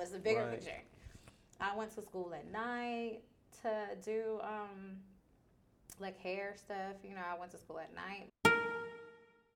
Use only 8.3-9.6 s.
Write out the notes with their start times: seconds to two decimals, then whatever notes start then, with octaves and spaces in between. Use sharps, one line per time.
8.45 A#4